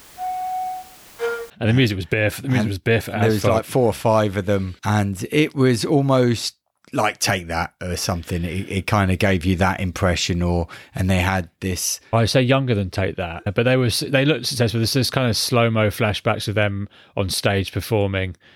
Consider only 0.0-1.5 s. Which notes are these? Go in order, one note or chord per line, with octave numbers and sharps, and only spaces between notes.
F#5
A#4